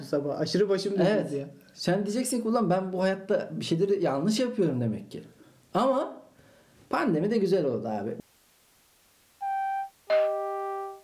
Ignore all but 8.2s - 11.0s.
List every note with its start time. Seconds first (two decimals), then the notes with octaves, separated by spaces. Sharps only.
9.43 G5
10.10 G4 D#5